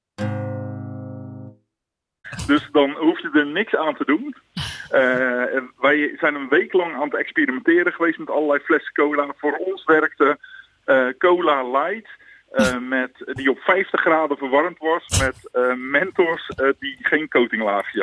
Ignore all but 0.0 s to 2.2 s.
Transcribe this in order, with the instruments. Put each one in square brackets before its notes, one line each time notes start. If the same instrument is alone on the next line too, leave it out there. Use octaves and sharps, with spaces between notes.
[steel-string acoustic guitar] G#2 C3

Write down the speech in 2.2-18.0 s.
Dus dan hoef je er niks aan te doen. En wij zijn een week lang aan het experimenteren geweest met allerlei flessen cola. Voor ons werkte eh, cola light eh, met, die op 50 graden verwarmd was met eh, Mentos eh, die geen coatinglaagje